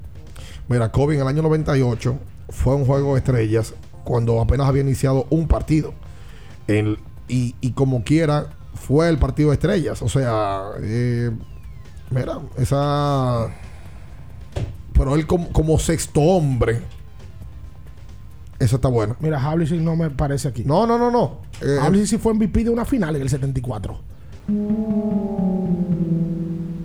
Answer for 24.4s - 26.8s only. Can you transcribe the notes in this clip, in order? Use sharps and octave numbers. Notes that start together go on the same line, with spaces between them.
G#3
A3
G#3
G3
F#3
F3
E3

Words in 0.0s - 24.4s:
Mira, Kobe en el año 98 fue un juego de estrellas cuando apenas había iniciado un partido. Y, y como quiera, fue el partido de estrellas. O sea, eh, mira, esa. Pero él como, como sexto hombre. Esa está buena. Mira, Havlicek no me parece aquí. No, no, no, no. Eh, Havlicek sí fue MVP de una final en el 74.